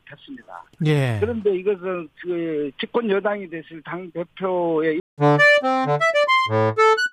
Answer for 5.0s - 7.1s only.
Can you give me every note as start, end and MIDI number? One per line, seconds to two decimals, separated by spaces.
5.20 5.35 50
5.39 5.57 74
5.63 5.84 60
5.86 5.95 50
6.01 6.10 76
6.14 6.23 74
6.28 6.46 84
6.48 6.69 45
6.78 6.93 69
6.97 7.05 90